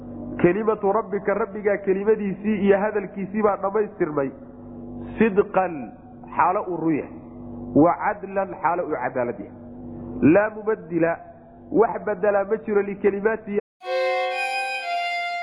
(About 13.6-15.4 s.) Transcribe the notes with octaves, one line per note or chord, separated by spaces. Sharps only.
F#4 C5
G5 D#7
F5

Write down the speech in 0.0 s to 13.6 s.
Kelimatu rabbika rabbigaa kelimadiisii iyo hadalkiisii baa dhammaystirmay. Sidqan xaalo uu run yahay wa cadlan xaalo uu cadaalad yahay. Laa mubadila wax bedelaa ma jiro likelimaatihi